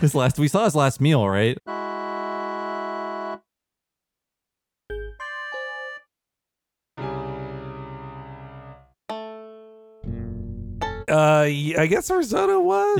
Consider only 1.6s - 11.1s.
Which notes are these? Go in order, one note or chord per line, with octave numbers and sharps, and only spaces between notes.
G#3 E4 F#4 E5 F#6
G#1 G#4 G6
D5 C6 G6
C5 G#5
C2 C#3 G3 G#5
A3
E1 F#2 A#2
C#4 A4 A5